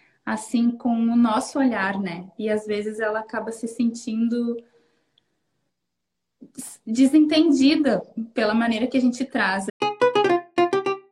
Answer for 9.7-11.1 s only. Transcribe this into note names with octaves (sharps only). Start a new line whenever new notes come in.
G#4
B4
G#4
G4
F4
F4
G4
G4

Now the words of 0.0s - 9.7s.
assim com o nosso olhar, né? E às vezes ela acaba se sentindo desentendida pela maneira que a gente traz.